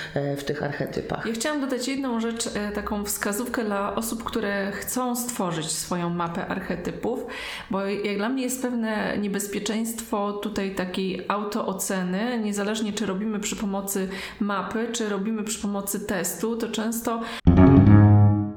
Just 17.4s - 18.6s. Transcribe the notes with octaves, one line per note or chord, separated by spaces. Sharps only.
F2
F#2
C#3
G2
G#2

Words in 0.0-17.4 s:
e, w tych archetypach archetypach. Ja chciałam dodać jedną rzecz, e, taką wskazówkę dla osób, które chcą stworzyć swoją mapę archetypów, bo jak dla mnie jest pewne niebezpieczeństwo tutaj takiej autooceny, niezależnie czy robimy przy pomocy mapy, czy robimy przy pomocy testu, to często